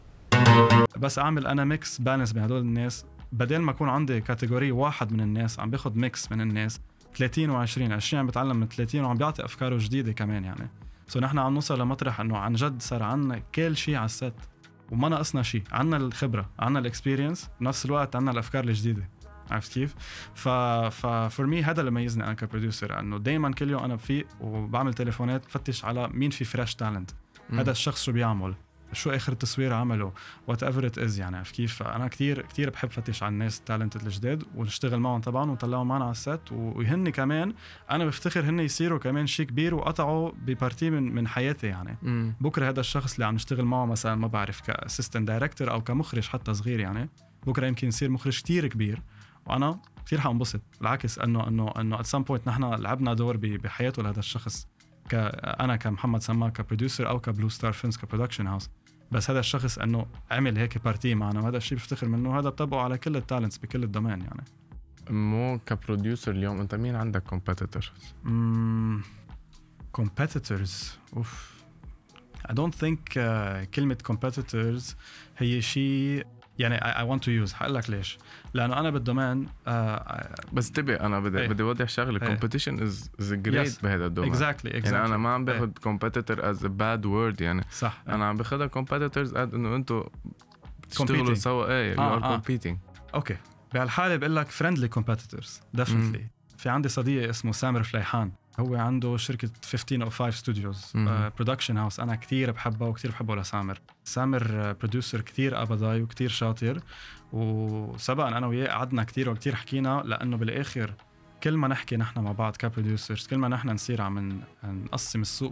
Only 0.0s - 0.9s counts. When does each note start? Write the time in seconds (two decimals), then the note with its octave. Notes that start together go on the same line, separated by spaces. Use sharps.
0.32 B2
0.46 A#2
0.70 A#2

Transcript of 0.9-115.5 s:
بس أعمل أنا mix balance بين هدول الناس. بدل ما يكون عندي category واحد من الناس عم باخذ mix من الناس. 30 و20 20 عم بتعلم من 30 وعم بيعطي أفكاره جديدة كمان يعني. so نحن عم نوصل لمطرح إنه عن جد صار عنا كل شيء على ال set وما ناقصنا شيء عنا الخبرة عنا ال experience بنفس الوقت عنا الأفكار الجديدة. عرفت كيف؟ ف ف for me هذا اللي ميزني أنا ك producer إنه دائما كل يوم أنا بفيق وبعمل تليفونات بفتش على مين في fresh talent. هذا الشخص شو بيعمل؟ شو آخر تصوير عمله؟ whatever it is يعني عرفت كيف؟ فأنا كثير كثير بحب فتش على الناس ال talented الجداد ونشتغل معهم طبعا ونطلعهم معنا على ال set وهن كمان أنا بفتخر هن يصيروا كمان شيء كبير وقطعوا ب part من من حياتي يعني. مم. بكرة هذا الشخص اللي عم نشتغل معه مثلا ما بعرف ك assistant director أو كمخرج حتى صغير يعني بكرة يمكن يصير مخرج كتير كبير. وأنا كثير حانبسط بالعكس انه انه إنه at some point نحن لعبنا دور بحياته لهذا الشخص ك أنا كمحمد سماك ك producer أو ك Blue Star Films ك production house بس هذا الشخص إنه عمل هيك party معنا وهذا الشيء بفتخر منه هذا بطبقه على كل ال talents بكل ال domain يعني. مو كبروديوسر اليوم أنت مين عندك كومبيتيتور كومبيتيتورز أوف. I don't think uh, كلمة competitors هي شيء يعني I, I want to use حقول لك ليش لأنه أنا بال domain uh, بس انتبه أنا بدي إيه. بدي أوضح شغله. competition is is great. بهذا ال domain exactly exactly يعني أنا ما عم. باخذ competitor is bad word يعني صح أنا عم باخذها competitors إنه أنتم بتشتغلوا Competing. سوا إيه يو آه، ار آه. كومبيتنج أوكي بهالحالة بقول لك friendly competitors definitely في عندي صديق اسمه سامر فليحان هو عنده شركة 1505 Studios. production house أنا كتير بحبها وكتير بحبه لسامر. سامر producer كتير أبضاي وكتير شاطر. وسبقا أنا وياه قعدنا كتير وكتير حكينا لأنه بالآخر كل ما نحكي نحن مع بعض ك producers كل ما نحن نصير عم نقسم السوق